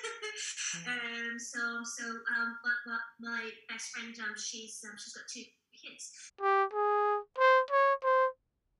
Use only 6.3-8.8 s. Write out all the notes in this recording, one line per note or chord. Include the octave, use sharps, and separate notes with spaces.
G4
G#4
C5
C#5
C5